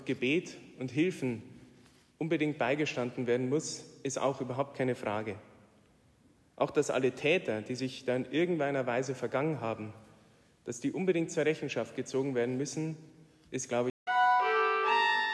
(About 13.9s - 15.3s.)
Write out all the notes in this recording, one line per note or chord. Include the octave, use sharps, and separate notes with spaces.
F#5 B5
G4 A4
A5 A#5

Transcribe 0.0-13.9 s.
Gebet und Hilfen unbedingt beigestanden werden muss, ist auch überhaupt keine Frage. Auch dass alle Täter, die sich da in irgendeiner Weise vergangen haben, dass die unbedingt zur Rechenschaft gezogen werden müssen, ist, glaube